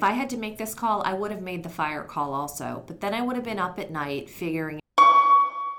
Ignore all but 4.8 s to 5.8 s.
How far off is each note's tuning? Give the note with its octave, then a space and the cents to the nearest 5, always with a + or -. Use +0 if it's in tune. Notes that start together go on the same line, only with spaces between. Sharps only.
C#6 +25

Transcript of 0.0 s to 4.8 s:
I had to make this call, I would have made the fire call also. But then I would have been up at night figuring